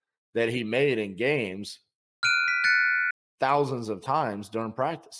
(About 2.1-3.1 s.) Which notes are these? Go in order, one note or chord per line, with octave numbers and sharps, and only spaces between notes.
F6 F#6 D7 D#7
B6
F#6 A6 C#7